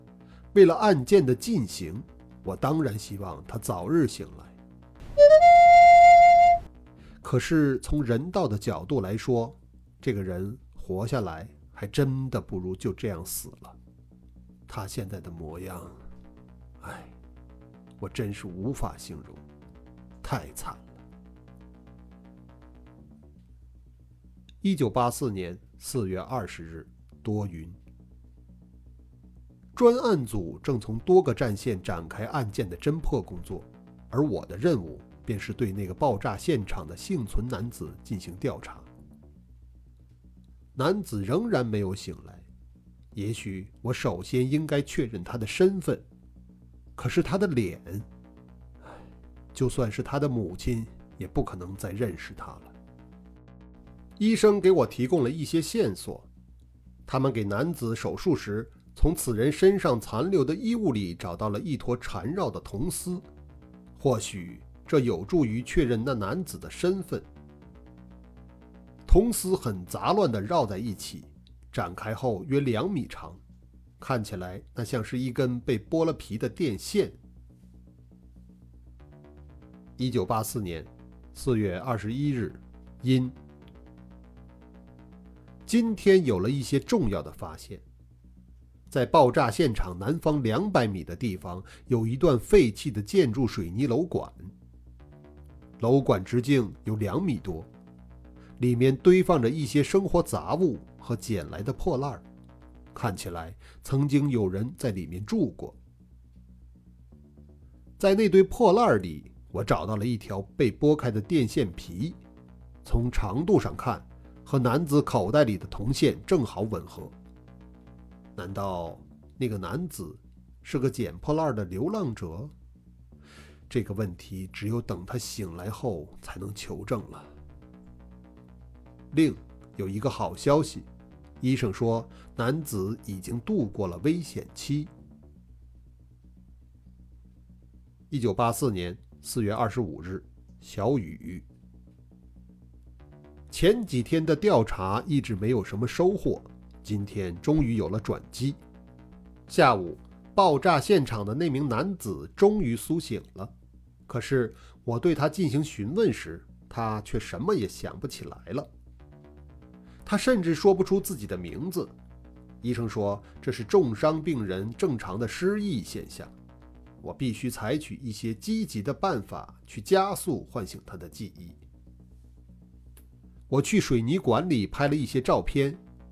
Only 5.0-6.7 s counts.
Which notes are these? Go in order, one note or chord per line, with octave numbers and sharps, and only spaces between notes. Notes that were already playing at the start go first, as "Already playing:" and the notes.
D5
D#5
F5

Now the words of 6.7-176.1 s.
可是从人道的角度来说，这个人活下来还真的不如就这样死了。他现在的模样，唉，我真是无法形容，太惨了。一九八四年四月二十日，多云。专案组正从多个战线展开案件的侦破工作。而我的任务便是对那个爆炸现场的幸存男子进行调查。男子仍然没有醒来，也许我首先应该确认他的身份。可是他的脸，就算是他的母亲也不可能再认识他了。医生给我提供了一些线索，他们给男子手术时，从此人身上残留的衣物里找到了一坨缠绕的铜丝。或许这有助于确认那男子的身份。铜丝很杂乱地绕在一起，展开后约两米长，看起来那像是一根被剥了皮的电线。一九八四年四月二十一日，阴。今天有了一些重要的发现。在爆炸现场南方两百米的地方，有一段废弃的建筑水泥楼管。楼管直径有两米多，里面堆放着一些生活杂物和捡来的破烂儿看起来曾经有人在里面住过。在那堆破烂儿里，我找到了一条被剥开的电线皮，从长度上看，和男子口袋里的铜线正好吻合。难道那个男子是个捡破烂的流浪者？这个问题只有等他醒来后才能求证了。另有一个好消息，医生说男子已经度过了危险期。一九八四年四月二十五日，小雨。前几天的调查一直没有什么收获。今天终于有了转机。下午，爆炸现场的那名男子终于苏醒了。可是我对他进行询问时，他却什么也想不起来了。他甚至说不出自己的名字。医生说这是重伤病人正常的失忆现象。我必须采取一些积极的办法去加速唤醒他的记忆。我去水泥管里拍了一些照片。